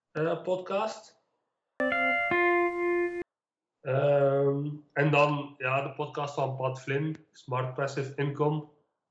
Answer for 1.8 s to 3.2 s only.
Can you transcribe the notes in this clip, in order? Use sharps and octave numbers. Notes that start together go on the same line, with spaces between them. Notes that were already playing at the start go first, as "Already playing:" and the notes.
Already playing: C4 D5
F5
F4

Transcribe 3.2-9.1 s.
Um, en dan ja, de podcast van Pat Flynn, Smart Passive Income,